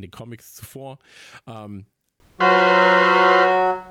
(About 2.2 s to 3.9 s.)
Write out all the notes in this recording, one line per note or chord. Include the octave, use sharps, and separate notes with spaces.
F#3 F4 F#4 B4 C5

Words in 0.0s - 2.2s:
den Comics zuvor ähm,